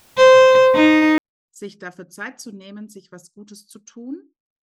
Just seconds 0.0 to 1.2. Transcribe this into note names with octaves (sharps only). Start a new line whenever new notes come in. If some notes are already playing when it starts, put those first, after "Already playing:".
C5
D#4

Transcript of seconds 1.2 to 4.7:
sich dafür Zeit zu nehmen, sich was Gutes zu tun,